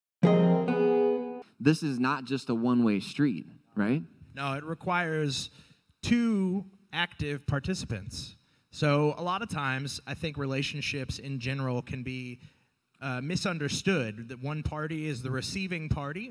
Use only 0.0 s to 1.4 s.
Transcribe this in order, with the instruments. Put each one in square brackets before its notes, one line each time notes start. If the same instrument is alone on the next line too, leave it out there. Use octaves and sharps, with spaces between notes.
[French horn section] C3 C4 A#4 [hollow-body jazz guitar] F3 G#4 D#5
[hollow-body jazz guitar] B3 [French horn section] G#4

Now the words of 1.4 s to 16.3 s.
this is not just a one way street, right? No, it requires two active participants. So a lot of times, I think relationships in general can be uh, misunderstood. That one party is the receiving party.